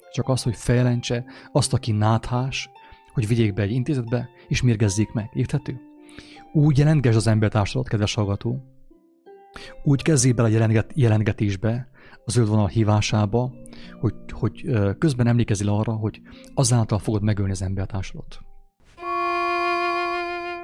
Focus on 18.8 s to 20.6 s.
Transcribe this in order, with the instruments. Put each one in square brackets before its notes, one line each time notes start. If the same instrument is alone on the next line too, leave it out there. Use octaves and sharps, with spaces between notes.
[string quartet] F4 [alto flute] C#6